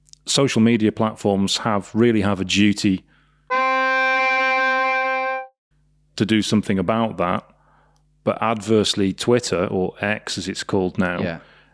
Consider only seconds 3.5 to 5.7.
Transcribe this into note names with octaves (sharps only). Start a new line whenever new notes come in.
C5 G5